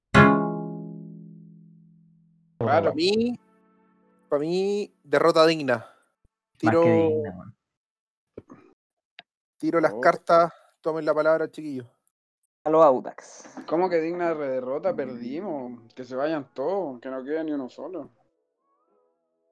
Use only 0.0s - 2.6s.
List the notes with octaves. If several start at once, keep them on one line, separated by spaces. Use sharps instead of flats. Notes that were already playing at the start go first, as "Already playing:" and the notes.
E3 G#3 C#4 F4